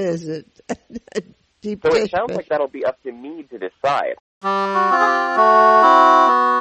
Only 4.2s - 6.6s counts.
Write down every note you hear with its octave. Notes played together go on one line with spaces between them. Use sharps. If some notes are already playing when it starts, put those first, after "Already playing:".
G3 G4
F#4
C4 F4
G#4
G4
A3 F#4
C4 E4
B3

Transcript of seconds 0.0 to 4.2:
Is it deep So dish? it sounds like that'll be up to me to decide.